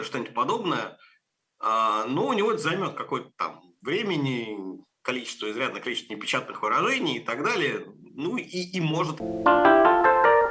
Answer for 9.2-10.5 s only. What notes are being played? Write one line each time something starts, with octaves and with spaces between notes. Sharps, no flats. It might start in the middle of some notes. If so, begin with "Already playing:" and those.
Already playing: A2 F3
D4 F4
E4 G4
F4 A4
A4 C5
A#4 D5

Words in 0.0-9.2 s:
что-нибудь подобное, а, но у него это займет какое-то там времени, количество, изрядное количество непечатных выражений и так далее, ну и, и может